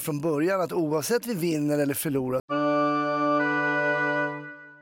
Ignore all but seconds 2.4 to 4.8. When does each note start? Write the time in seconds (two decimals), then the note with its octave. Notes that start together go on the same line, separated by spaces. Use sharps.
2.50 D3 D4 D6
3.40 B4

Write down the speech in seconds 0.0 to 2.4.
från början, att oavsett vi vinner eller förlorar